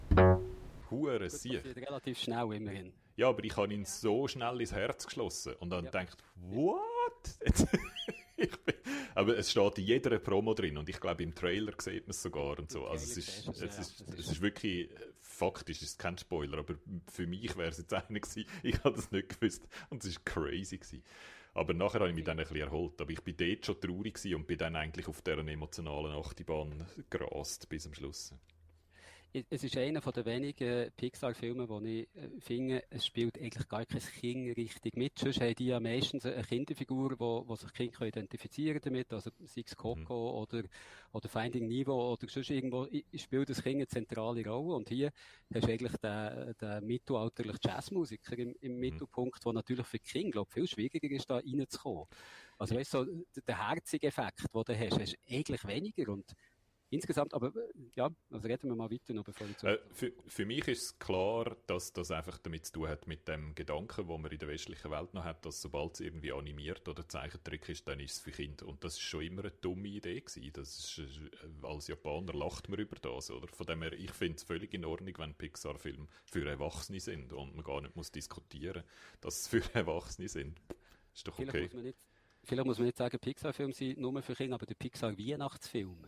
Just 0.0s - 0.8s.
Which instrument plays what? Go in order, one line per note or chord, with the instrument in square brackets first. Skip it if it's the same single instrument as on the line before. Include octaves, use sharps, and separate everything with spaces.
[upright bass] F2
F#2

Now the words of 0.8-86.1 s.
Hure passiert relativ schnell immerhin. Ja, aber ich habe ihn so schnell ins Herz geschlossen und dann Ja. gedacht, what? Bin, aber es steht in jeder Promo drin und ich glaube im Trailer sieht man es sogar und so. Also es ist, es, es, ist, es ist wirklich, faktisch ist kein Spoiler, aber für mich wäre es jetzt einer gewesen, ich habe das nicht gewusst und es ist crazy gewesen. Aber nachher habe ich mich dann ein bisschen erholt. Aber ich bin dort schon traurig gewesen und bin dann eigentlich auf deren emotionalen Achterbahn gerast bis zum Schluss es ist einer den wenigen Pixar-Filmen, wo ich äh, finde, es spielt eigentlich gar kein Kind richtig mit. Sonst haben die ja meistens eine Kinderfigur, wo, wo sich Kinder identifizieren damit, also sei es Coco mhm. oder, oder Finding Niveau oder sonst irgendwo spielt das Kind eine zentrale Rolle. Und hier hast du eigentlich den, den mittelalterlichen Jazzmusiker im, im mhm. Mittelpunkt, wo natürlich für Kinder, glaube viel schwieriger ist, da reinzukommen. Also weißt du, so, der herzige Effekt, den du hast, hast du eigentlich weniger und Insgesamt, aber äh, ja, also reden wir mal weiter noch, bevor ich zu. Äh, für, für mich ist es klar, dass das einfach damit zu tun hat mit dem Gedanken, wo man in der westlichen Welt noch hat, dass sobald es irgendwie animiert oder Zeichentrick ist, dann ist es für Kinder. Und das ist schon immer eine dumme Idee gewesen. Das ist, äh, als Japaner lacht man über das, oder? Von dem her, ich finde es völlig in Ordnung, wenn Pixar-Filme für Erwachsene sind und man gar nicht muss diskutieren, dass sie für Erwachsene sind. Ist doch okay. Vielleicht muss man nicht vielleicht muss man nicht sagen, Pixar-Film sind nur für Kinder, aber der Pixar-Weihnachtsfilm